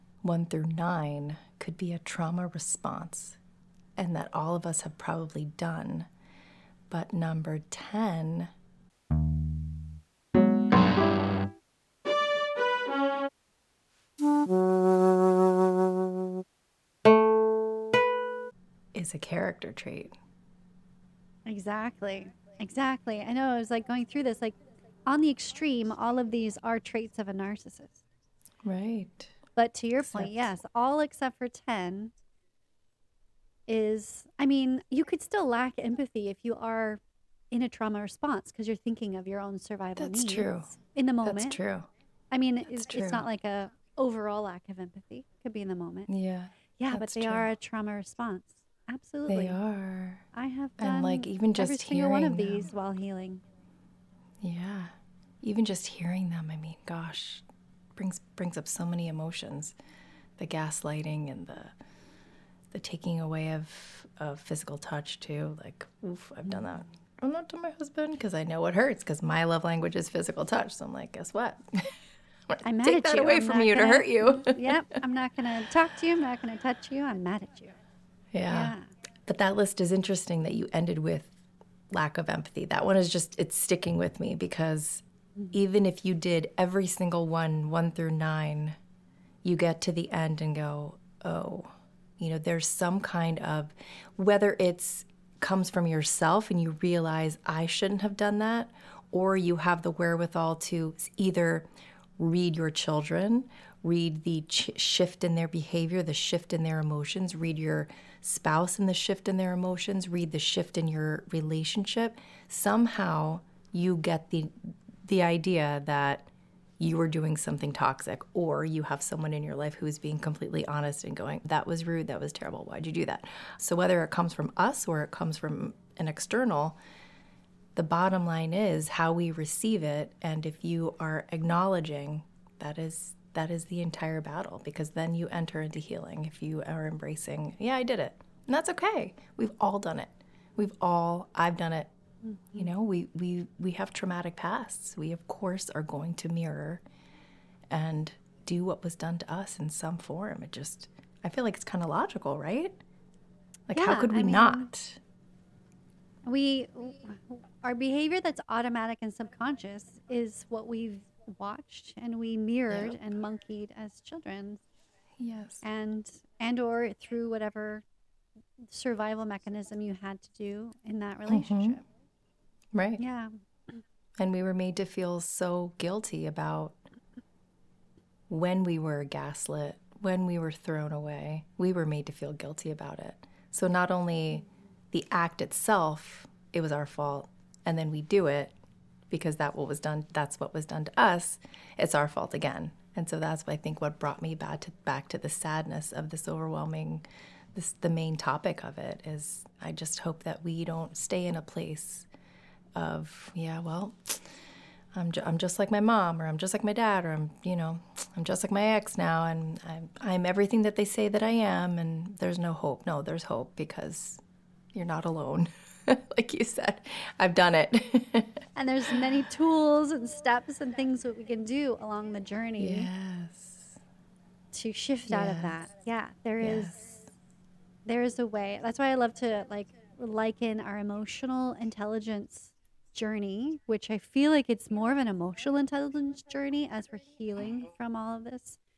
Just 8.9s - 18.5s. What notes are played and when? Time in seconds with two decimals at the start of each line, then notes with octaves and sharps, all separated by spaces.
9.11 D#2
10.35 F#3 G#3 B3
10.72 B1 G2 F#3
10.97 E4 G4
12.06 D5
12.57 B4
12.90 C#4
14.20 D4
14.48 F#3
17.05 A3
17.93 B4